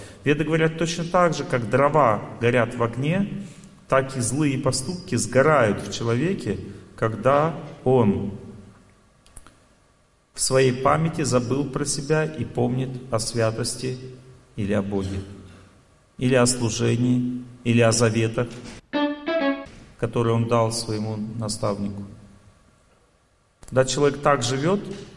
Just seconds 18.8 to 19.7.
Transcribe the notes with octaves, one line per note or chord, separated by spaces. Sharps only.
D4
E4
C#4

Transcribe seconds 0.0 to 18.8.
Веды говорят точно так же, как дрова горят в огне, так и злые поступки сгорают в человеке, когда он в своей памяти забыл про себя и помнит о святости или о Боге или о служении, или о заветах,